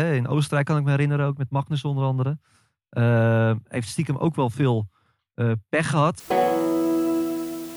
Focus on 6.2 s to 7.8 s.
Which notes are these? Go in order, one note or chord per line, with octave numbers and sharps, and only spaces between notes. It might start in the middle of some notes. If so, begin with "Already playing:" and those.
E3 F#3 B3 E4